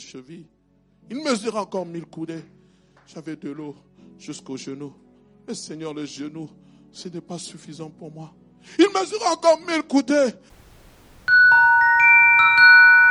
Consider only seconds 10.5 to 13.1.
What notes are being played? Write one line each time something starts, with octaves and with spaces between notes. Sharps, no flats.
F#6
A#5
A#6
D7
E6
F#6